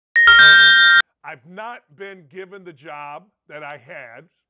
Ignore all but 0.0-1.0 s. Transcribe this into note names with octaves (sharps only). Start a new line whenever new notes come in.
A#6
F6
G6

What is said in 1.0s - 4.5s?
I've not been given the job that I had.